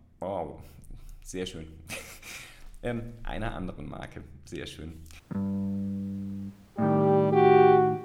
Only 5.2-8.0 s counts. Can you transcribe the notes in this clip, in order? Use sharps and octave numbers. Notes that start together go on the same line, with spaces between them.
E2 G2
A2 D#3 G3 G4
F#4 G4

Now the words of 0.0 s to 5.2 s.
Wow, sehr schön. Ähm, einer anderen Marke. Sehr schön.